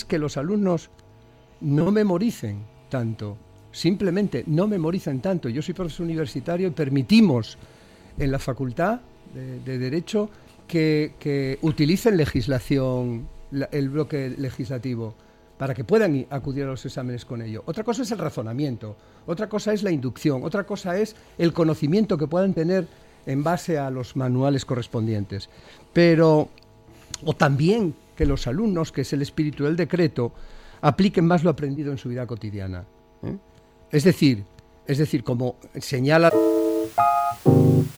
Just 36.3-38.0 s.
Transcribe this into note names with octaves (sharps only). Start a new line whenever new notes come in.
E4 A4 D#5
F5 G#5 D#6
G#2 C3 D#3 A#3 C4 F#4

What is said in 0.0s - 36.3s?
que los alumnos no memoricen tanto, simplemente no memoricen tanto. Yo soy profesor universitario y permitimos en la facultad de, Derecho que, utilicen legislación, el bloque legislativo para que puedan acudir a los exámenes con ello. Otra cosa es el razonamiento, otra cosa es la inducción, otra cosa es el conocimiento que puedan tener en base a los manuales correspondientes. Pero, o también que los alumnos, que es el espíritu del decreto, apliquen más lo aprendido en su vida cotidiana. ¿eh? Es decir, es decir, como señala